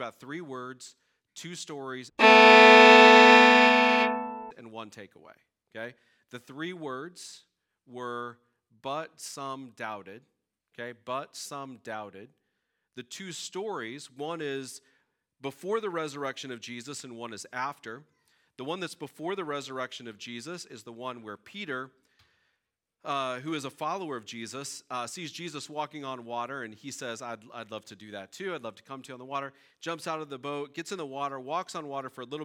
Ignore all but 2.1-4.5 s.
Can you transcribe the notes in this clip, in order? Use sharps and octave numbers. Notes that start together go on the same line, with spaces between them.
A3 B3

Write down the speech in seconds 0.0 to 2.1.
about three words, two stories,